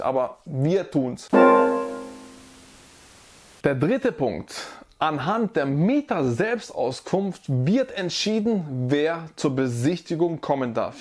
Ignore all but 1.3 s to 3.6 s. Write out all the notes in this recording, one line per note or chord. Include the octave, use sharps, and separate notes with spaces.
G#3 C4 F4 A#4 C#5 A5